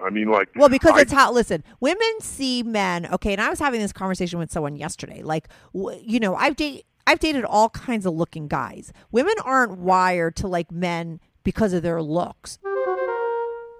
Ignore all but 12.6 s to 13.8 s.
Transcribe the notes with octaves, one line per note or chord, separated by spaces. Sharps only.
G4
C5
F#4
C5
A#4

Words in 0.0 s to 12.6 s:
I mean, like, Well, because I- it's how listen, women see men. Okay, and I was having this conversation with someone yesterday. Like, w- you know, I've date I've dated all kinds of looking guys. Women aren't wired to like men because of their looks.